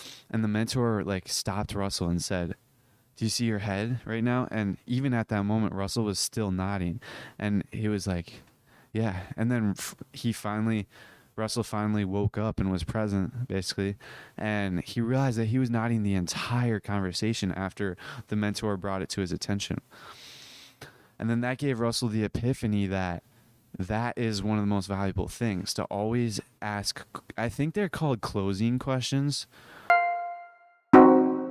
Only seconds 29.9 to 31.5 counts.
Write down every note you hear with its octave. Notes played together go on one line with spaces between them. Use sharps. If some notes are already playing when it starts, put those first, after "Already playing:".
Already playing: F5
C4 D#4 F#4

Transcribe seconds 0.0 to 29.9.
And the mentor like stopped Russell and said, "Do you see your head right now?" And even at that moment Russell was still nodding. And he was like, "Yeah." And then he finally Russell finally woke up and was present, basically, and he realized that he was nodding the entire conversation after the mentor brought it to his attention. And then that gave Russell the epiphany that that is one of the most valuable things to always ask i think they're called closing questions.